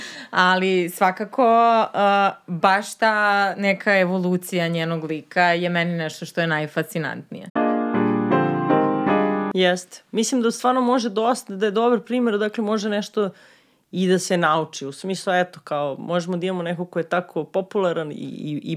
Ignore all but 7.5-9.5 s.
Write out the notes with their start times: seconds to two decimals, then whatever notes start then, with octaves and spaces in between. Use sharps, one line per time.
7.55 A#3 D4 F4 G#4 D#5
7.94 A#2 G3 D4 G#4
8.31 D3 F3 C4 G4 C5
8.69 D#3 G#3 C4 G4 A#4
9.06 G3 D4 F4 G#4 D#5